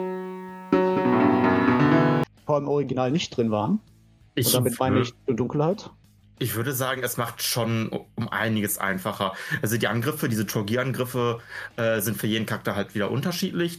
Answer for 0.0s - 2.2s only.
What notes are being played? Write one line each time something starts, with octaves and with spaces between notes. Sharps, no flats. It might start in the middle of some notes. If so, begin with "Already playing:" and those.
Already playing: F#3
F#3
F#3
B2
A2
G2
F#2
B2
D3
E3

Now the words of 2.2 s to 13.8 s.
vor dem Original nicht drin waren. Ich Und damit meine ich Dunkelheit. Ich würde sagen, es macht schon um einiges einfacher. Also die Angriffe, diese Torgier-Angriffe äh, sind für jeden Charakter halt wieder unterschiedlich.